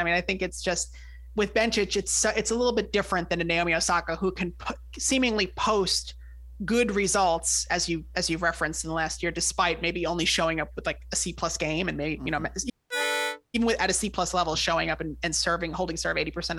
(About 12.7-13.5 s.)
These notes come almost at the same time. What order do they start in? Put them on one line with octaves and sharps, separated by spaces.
B4 D4 A4